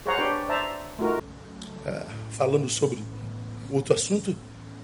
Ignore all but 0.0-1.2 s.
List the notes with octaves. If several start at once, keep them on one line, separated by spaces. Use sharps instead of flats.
G#4 C5 C#5 F5 F#5 A#5
D4 G4 B4 C#5 G5
C5 D5 E5 A5 A#5
A3 D#4 F4 F#4 A#4